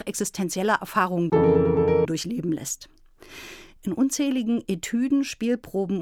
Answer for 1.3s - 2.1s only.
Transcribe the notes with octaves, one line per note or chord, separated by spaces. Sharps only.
F2 C#3 E3 A4
A#4
A4
A#4
A4
A#4